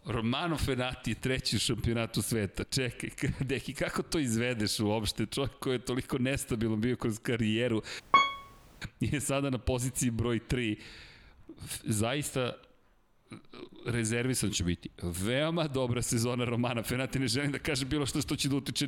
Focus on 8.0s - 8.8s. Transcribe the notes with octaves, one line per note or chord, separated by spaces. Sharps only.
C#6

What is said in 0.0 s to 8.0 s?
Romano Fenati treći u šampionatu sveta. Čekaj, deki, kako to izvedeš uopšte? Čovjek koji je toliko nestabilno bio kroz karijeru